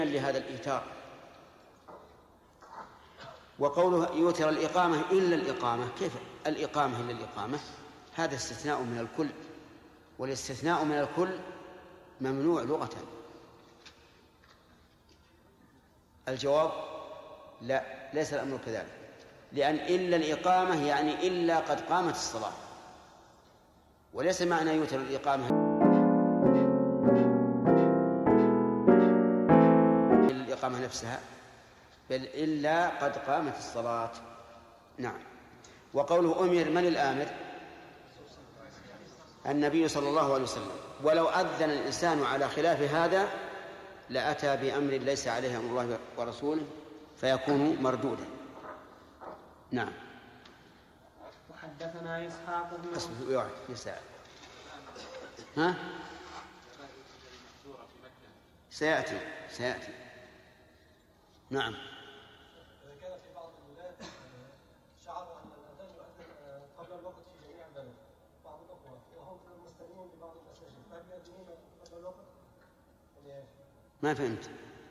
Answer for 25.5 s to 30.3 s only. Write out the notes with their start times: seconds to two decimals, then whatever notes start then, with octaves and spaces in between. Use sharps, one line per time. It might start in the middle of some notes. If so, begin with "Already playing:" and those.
Already playing: E3 A3 D4
25.81 F3 G#3 B3 D4 F4
26.42 C#3 F#3 A3 C4
27.03 B2 G3 A#3 C#4
27.65 E3 G3 C4 F4 A#4
28.26 B2 G#3 B3 E4 A4
28.87 F#3 A#3 D4 G4
29.49 E3 A3 C4
30.10 G3 A#3 D#4 F#4